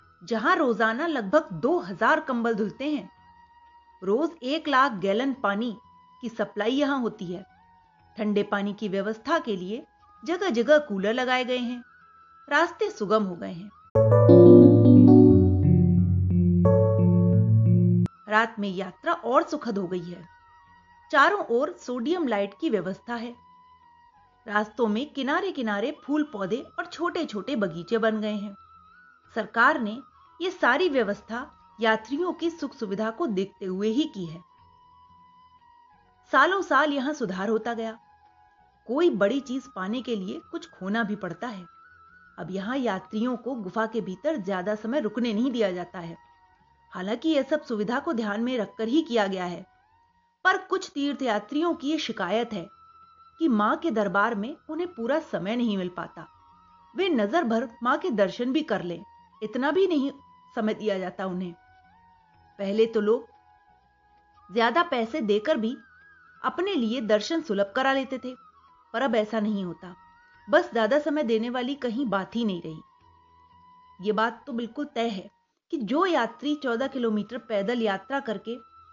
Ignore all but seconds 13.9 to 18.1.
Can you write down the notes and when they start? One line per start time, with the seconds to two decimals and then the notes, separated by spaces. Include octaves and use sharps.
13.95 A2 A4 C#5
14.11 B4 D5
14.29 F3 C#4 F4
14.46 B3 D4
14.62 A2 C#4
14.85 B3 D4
14.97 F#3
15.07 D4 F#4
15.30 F#2
15.63 C#3 F3
15.98 F#2
16.30 F3
16.64 G#2 A4 C#5
16.99 F3
17.33 A2
17.66 F3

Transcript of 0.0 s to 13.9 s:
जहाँ रोज़ाना लगभग 2000 कंबल धुलते हैं। रोज एक लाख गैलन पानी की सप्लाई यहाँ होती है। ठंडे पानी की व्यवस्था के लिए जगह जगह कूलर लगाए गए हैं, रास्ते सुगम हो गए हैं,